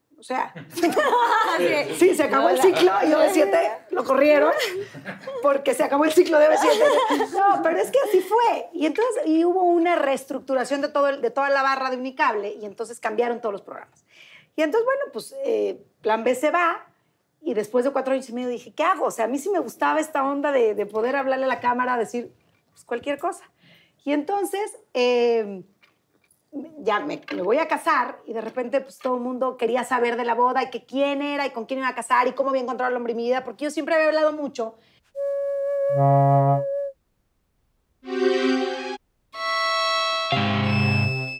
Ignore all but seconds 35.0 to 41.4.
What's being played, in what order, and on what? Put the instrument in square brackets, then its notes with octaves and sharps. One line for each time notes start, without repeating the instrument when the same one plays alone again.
[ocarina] C#5
[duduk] C#3
[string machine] C4 F#4 G4 G6
G#5
[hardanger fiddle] E5 [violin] C#6
[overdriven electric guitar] G#2 F5 [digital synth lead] C3
[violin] E7